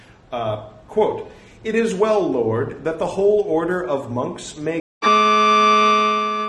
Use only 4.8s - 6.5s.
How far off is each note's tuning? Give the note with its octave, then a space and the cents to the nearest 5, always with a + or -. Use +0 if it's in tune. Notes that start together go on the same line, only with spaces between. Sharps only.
G#3 +40 D6 +0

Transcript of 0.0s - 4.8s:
uh, quote, It is well, Lord, that the whole order of monks may